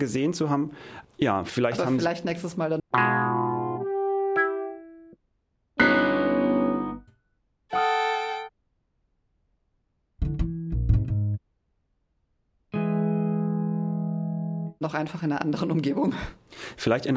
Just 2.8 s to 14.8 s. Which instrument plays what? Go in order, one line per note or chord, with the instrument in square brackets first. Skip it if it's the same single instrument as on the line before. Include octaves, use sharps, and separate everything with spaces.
[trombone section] G#2 F4 [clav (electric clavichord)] B2 G#3
[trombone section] G4
[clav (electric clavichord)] E4
[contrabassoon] G1 [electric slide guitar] B3 D#4 [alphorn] C#4 [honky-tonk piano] F#6 B6 C7
[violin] A4 G5 [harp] F#5 D#6 F6
[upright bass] D3 E3
E3
A#1
G#2 C3
G#2
[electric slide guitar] E3 G#3